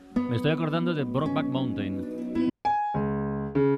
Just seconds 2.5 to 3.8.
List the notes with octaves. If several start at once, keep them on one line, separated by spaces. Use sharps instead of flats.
G#5
C#2
C#3